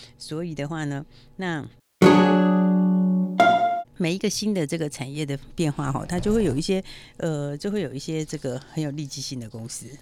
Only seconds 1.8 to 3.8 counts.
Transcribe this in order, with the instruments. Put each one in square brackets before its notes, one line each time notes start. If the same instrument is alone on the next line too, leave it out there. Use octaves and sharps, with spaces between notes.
[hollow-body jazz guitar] F#3 D4 G#4
F5